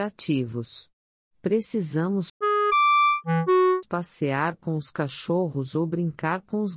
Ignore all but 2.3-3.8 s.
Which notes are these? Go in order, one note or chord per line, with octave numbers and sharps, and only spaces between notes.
G#4
D6
E3
F#4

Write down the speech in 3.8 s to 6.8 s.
passear com os cachorros ou brincar com os